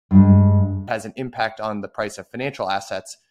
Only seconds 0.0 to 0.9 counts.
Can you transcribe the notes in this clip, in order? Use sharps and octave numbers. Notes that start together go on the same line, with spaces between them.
G2 G#3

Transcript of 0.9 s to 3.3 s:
has an impact on the price of financial assets